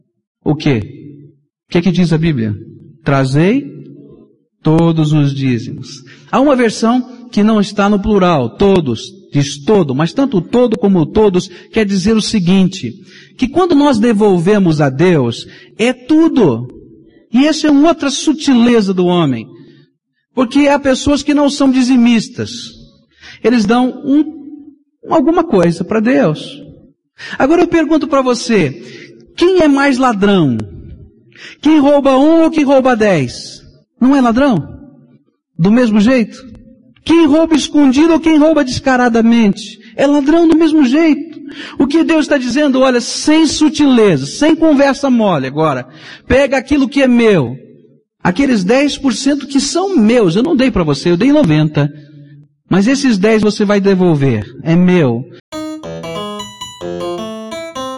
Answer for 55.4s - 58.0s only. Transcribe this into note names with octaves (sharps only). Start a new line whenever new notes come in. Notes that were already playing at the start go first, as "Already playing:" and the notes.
D#4
E2
E3
G#3
B5
B5
F2
F3
A3
E4
C4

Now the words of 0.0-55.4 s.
o quê? O que é que diz a Bíblia? Trazei todos os dízimos. Há uma versão que não está no plural, todos, diz todo, mas tanto todo como todos quer dizer o seguinte, que quando nós devolvemos a Deus, é tudo. E essa é uma outra sutileza do homem. Porque há pessoas que não são dizimistas. Eles dão um, alguma coisa para Deus. Agora eu pergunto para você, quem é mais ladrão? Quem rouba um ou quem rouba dez? Não é ladrão? Do mesmo jeito? Quem rouba escondido ou quem rouba descaradamente? É ladrão do mesmo jeito. O que Deus está dizendo, olha, sem sutileza, sem conversa mole agora. Pega aquilo que é meu. Aqueles 10% que são meus, eu não dei para você, eu dei 90. Mas esses 10 você vai devolver, é meu.